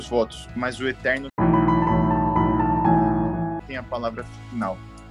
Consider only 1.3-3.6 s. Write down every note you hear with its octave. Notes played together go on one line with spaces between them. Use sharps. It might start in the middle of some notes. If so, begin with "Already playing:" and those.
B1 A2 E3 B5
B5
B5
A5
B1 A2 E3 B5
A5
B1 A2 E3 B5
A5
B1 A2 E3 G#5
E3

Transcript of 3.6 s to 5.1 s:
tem a palavra final.